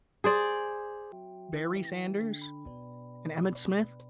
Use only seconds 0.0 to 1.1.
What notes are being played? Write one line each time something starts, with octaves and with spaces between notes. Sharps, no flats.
G#4 C5 D5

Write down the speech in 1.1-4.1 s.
Barry Sanders and Emmitt Smith,